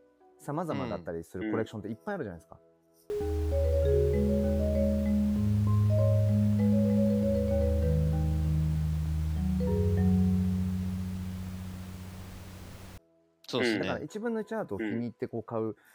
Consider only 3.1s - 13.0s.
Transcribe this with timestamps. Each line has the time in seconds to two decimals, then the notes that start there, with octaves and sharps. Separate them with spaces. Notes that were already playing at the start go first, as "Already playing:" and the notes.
Already playing: G#4
3.21 D#2
3.51 D#2 C#5
3.64 B4
3.73 C#5
3.83 C#3 G#4
3.92 F#4
4.14 G#3 B4
4.29 C#5
4.44 D#2 C#5
4.59 D#5
4.75 G#3 C#5
5.06 G#3
5.36 G#2
5.67 G#2
5.90 D#5
5.98 G#2 C#5
6.29 G#3
6.59 G#3 B4
6.72 C#5
6.85 B4
6.90 G#3
6.97 C#5
7.10 B4
7.22 D#2 C#5
7.35 B4
7.48 D#2 C#5
7.61 B4
7.82 D#3 B4
8.13 D#2
8.44 D#3
8.75 D#2
9.05 D#2
9.36 F#3
9.60 B4
9.67 F#2 G#4
9.98 F#3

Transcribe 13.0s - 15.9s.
そうですだからね。1分の1アートを気に入ってこう買う